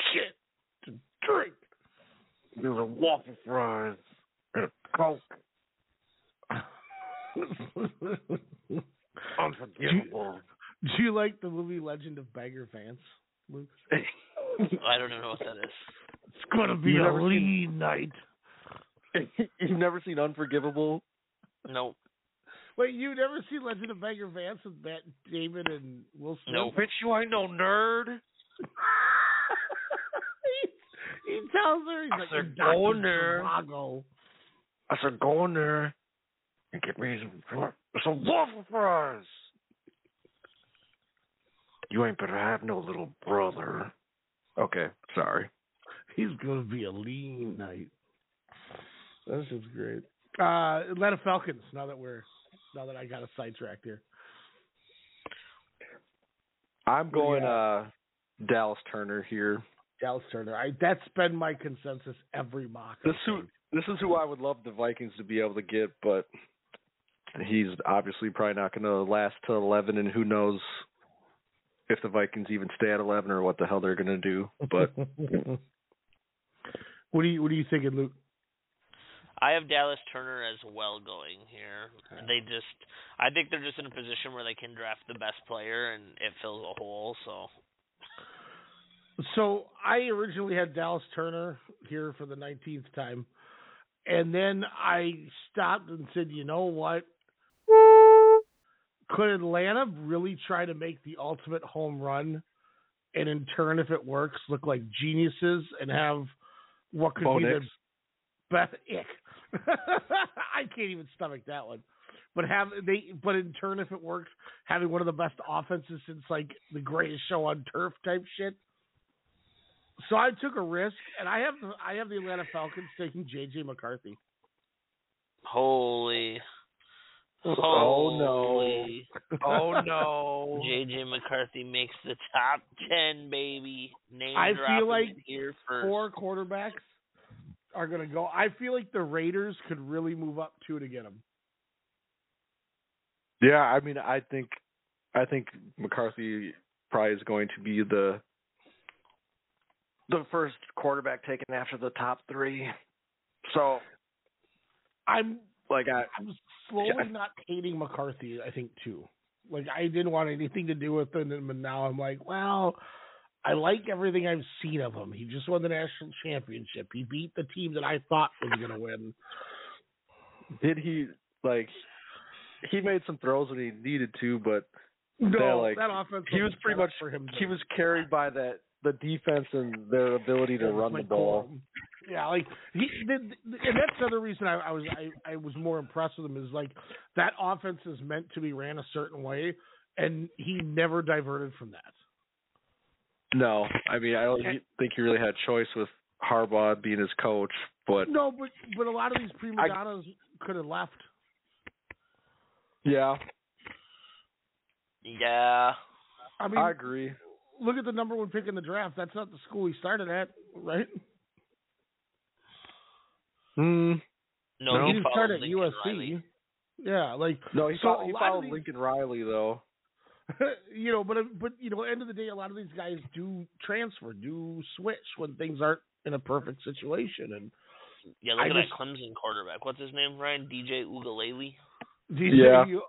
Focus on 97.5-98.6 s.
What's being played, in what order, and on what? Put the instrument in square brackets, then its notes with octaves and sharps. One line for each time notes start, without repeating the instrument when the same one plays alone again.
[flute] A4